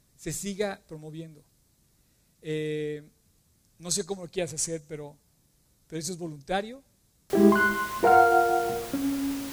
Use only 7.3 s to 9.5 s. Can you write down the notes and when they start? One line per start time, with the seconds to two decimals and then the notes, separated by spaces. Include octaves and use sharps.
7.33 G#3 E4 G4
7.52 C6 F#6
8.03 F4 A#4 F5 F#5 F6
8.93 C#4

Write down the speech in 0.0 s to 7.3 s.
se siga promoviendo. Eh, no sé cómo lo quieras hacer, pero, pero esto es voluntario,